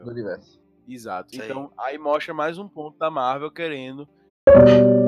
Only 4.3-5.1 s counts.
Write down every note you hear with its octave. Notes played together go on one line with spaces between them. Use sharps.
C#5
B2 G3 D5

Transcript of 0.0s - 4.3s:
do universo. Exato. Isso aí. Então, aí mostra mais um ponto da Marvel querendo